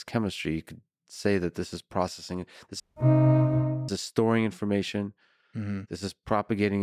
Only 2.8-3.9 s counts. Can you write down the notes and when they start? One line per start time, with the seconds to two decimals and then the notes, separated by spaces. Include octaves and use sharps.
3.00 C3 D#4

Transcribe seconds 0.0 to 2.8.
chemistry. You could say that this is processing. This